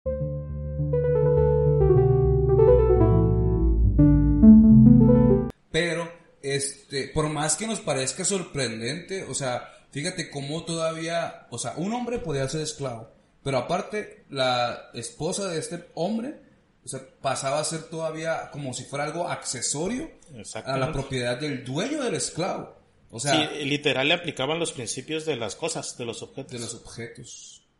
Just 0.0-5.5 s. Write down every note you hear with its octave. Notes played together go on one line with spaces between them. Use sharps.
D2 C5
D3
D3
D2
D2
D3
D2 B4
B4
D3
A4
D3 B4
D2 A4
D2
D3
C2 G4
F#4
B2 G4
B2
C2
C2
B2 G4
A4
B1 B4
A4
B1
F#4
A2 E4
E3
B1
B1
A1
A1
G2
D3 D4
A1
A1
D2 A3
D2
A3
C3
E3 B3
D2 A4
B4
D2 A4
G4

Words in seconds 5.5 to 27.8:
Pero, este, por más que nos parezca sorprendente, o sea, fíjate cómo todavía, o sea, un hombre podía ser esclavo pero aparte, la esposa de este hombre, o sea, pasaba a ser todavía como si fuera algo accesorio a la propiedad del dueño del esclavo. O sea, sí, literal le aplicaban los principios de las cosas, de los objetos. De los objetos.